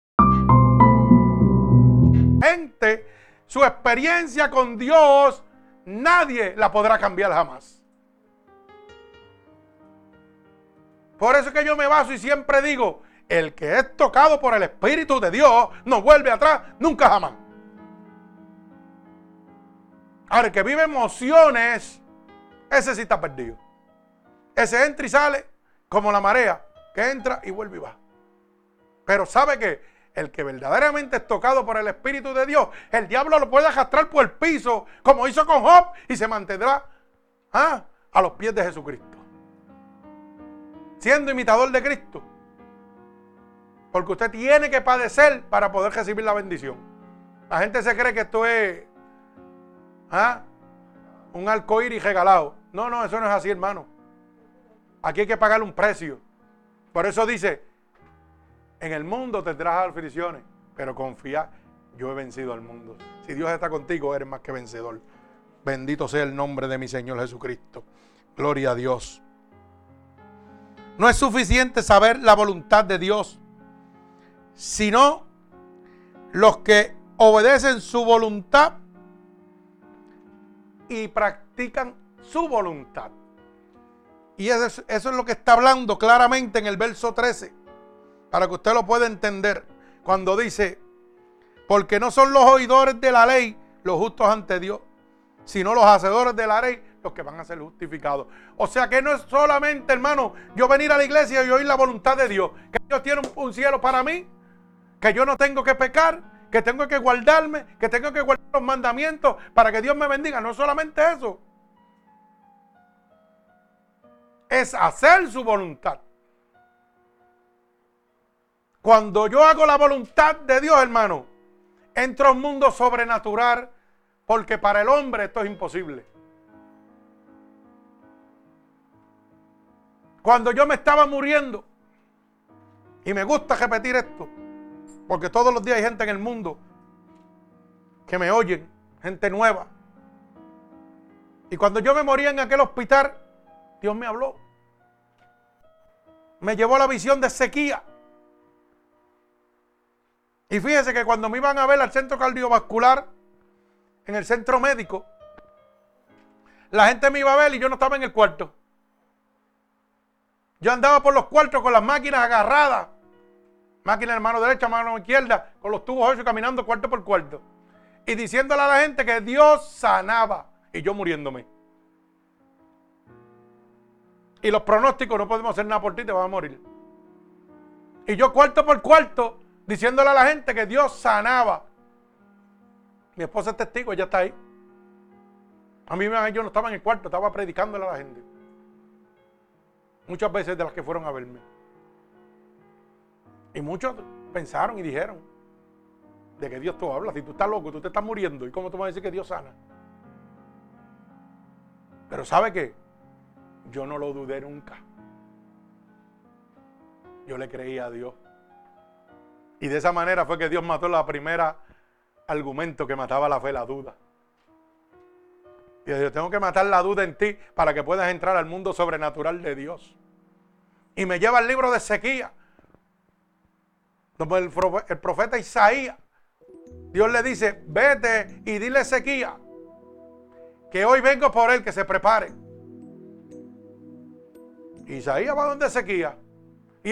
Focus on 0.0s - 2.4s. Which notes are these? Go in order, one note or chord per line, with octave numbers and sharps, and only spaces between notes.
C2 D6
B2 C6
A3 B5
F#3
C2
B2
E2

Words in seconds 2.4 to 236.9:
gente, su experiencia con Dios, nadie la podrá cambiar jamás. Por eso es que yo me baso y siempre digo, el que es tocado por el Espíritu de Dios no vuelve atrás nunca jamás. Ahora, el que vive emociones, ese sí está perdido. Ese entra y sale como la marea, que entra y vuelve y va. Pero sabe que el que verdaderamente es tocado por el Espíritu de Dios, el diablo lo puede arrastrar por el piso, como hizo con Job, y se mantendrá ¿ah? a los pies de Jesucristo. Siendo imitador de Cristo. Porque usted tiene que padecer para poder recibir la bendición. La gente se cree que esto es ¿ah? un arcoíris regalado. No, no, eso no es así, hermano. Aquí hay que pagar un precio. Por eso dice, en el mundo tendrás aflicciones, pero confía, yo he vencido al mundo. Si Dios está contigo, eres más que vencedor. Bendito sea el nombre de mi Señor Jesucristo. Gloria a Dios. No es suficiente saber la voluntad de Dios, sino los que obedecen su voluntad y practican su voluntad. Y eso es, eso es lo que está hablando claramente en el verso 13 para que usted lo pueda entender, cuando dice, porque no son los oidores de la ley los justos ante Dios, sino los hacedores de la ley los que van a ser justificados. O sea que no es solamente, hermano, yo venir a la iglesia y oír la voluntad de Dios, que Dios tiene un, cielo para mí, que yo no tengo que pecar, que tengo que guardarme, que tengo que guardar los mandamientos para que Dios me bendiga. No solamente eso. Es hacer su voluntad. Cuando yo hago la voluntad de Dios, hermano, entro a un mundo sobrenatural porque para el hombre esto es imposible. Cuando yo me estaba muriendo, y me gusta repetir esto, porque todos los días hay gente en el mundo que me oyen, gente nueva. Y cuando yo me moría en aquel hospital, Dios me habló. Me llevó a la visión de sequía. Y fíjese que cuando me iban a ver al centro cardiovascular, en el centro médico, la gente me iba a ver y yo no estaba en el cuarto. Yo andaba por los cuartos con las máquinas agarradas. Máquina en mano derecha, mano izquierda, con los tubos ocho caminando cuarto por cuarto. Y diciéndole a la gente que Dios sanaba. Y yo muriéndome. Y los pronósticos, no podemos hacer nada por ti, te vas a morir. Y yo cuarto por cuarto diciéndole a la gente que Dios sanaba. Mi esposa es testigo, ella está ahí. A mí yo no estaba en el cuarto, estaba predicándole a la gente. Muchas veces de las que fueron a verme. Y muchos pensaron y dijeron de que Dios te habla. Si tú estás loco, tú te estás muriendo. ¿Y cómo tú vas a decir que Dios sana? Pero ¿sabe qué? Yo no lo dudé nunca. Yo le creí a Dios. Y de esa manera fue que Dios mató la primera argumento que mataba la fe, la duda. Y yo tengo que matar la duda en ti para que puedas entrar al mundo sobrenatural de Dios. Y me lleva el libro de Ezequiel. El, profeta Isaías, Dios le dice, vete y dile a Ezequiel que hoy vengo por él, que se prepare. Isaías va donde Ezequiel. Y